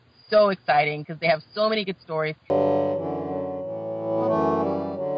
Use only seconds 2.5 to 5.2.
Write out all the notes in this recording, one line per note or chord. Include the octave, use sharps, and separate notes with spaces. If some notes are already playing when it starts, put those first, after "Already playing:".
Already playing: G2 D3 F#3
F#2 D3 E3
F#3
A2 E3
B3
F#2 E3 A3
G3
D3 F#3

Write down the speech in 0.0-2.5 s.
so exciting because they have so many good stories.